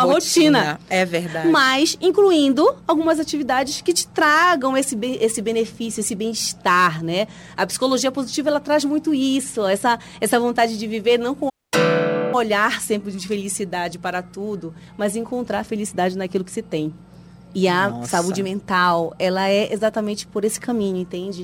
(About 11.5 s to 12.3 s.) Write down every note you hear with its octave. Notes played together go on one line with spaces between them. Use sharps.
D3 E3 F#3 G3 A3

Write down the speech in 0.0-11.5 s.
rotina. É verdade. Mas incluindo algumas atividades que te tragam esse, esse benefício, esse bem-estar, né? A psicologia positiva, ela traz muito isso, essa, essa vontade de viver não com um